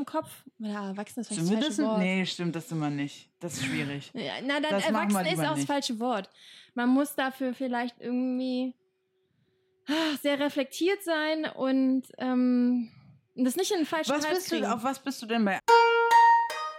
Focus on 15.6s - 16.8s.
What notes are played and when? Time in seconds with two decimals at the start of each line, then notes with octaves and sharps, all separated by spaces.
15.68 A#4
16.11 A#5
16.50 D#5